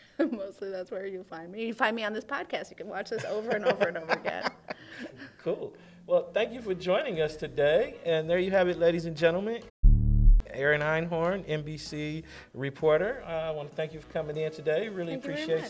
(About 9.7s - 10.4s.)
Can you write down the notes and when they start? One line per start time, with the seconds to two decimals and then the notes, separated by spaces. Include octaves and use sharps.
9.83 D1